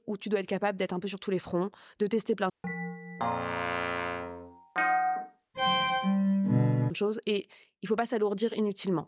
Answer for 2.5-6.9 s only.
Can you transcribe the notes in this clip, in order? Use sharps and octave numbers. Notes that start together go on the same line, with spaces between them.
F3 B6
F2 A#2 G5 A#5
F3 D#4 F#5
C5 G5
G3
B2 D3